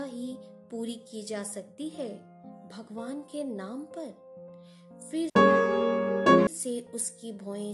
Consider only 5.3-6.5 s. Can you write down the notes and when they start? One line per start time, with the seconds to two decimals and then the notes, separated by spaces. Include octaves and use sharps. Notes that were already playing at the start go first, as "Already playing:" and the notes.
5.35 G3 A#3 C#4 G#4 C#5
6.26 F3 G#3 C4 F4 C#5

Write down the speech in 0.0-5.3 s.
ही पूरी की जा सकती है भगवान के नाम पर? फिर